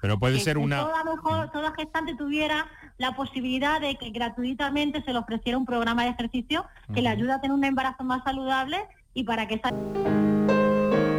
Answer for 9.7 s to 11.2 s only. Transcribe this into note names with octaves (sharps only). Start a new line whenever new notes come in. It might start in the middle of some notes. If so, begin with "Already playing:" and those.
Already playing: C3 D#3 G#3
G4
G#2 D#3 G#3 G#4
C5
D#3 A#3 C#5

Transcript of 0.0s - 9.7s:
Pero puede ser una... Toda, mejor, toda gestante tuviera la posibilidad de que gratuitamente se le ofreciera un programa de ejercicio que le ayude a tener un embarazo más saludable y para que esa